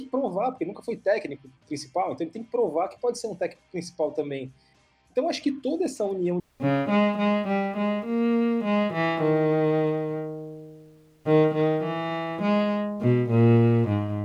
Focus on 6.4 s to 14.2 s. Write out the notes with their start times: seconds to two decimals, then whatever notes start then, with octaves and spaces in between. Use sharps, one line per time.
6.60 C#3
6.89 G#3
7.18 G#3
7.47 G3
7.77 G#3
8.06 A#3
8.64 G#3
8.93 E3
9.22 D#3
11.26 D#3
11.55 D#3
11.84 E3
12.42 G#3
13.01 B2
13.30 A#2
13.88 G#2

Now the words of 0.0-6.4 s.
que provar, porque nunca foi técnico principal, então ele tem que provar que pode ser um técnico principal também. Então acho que toda essa união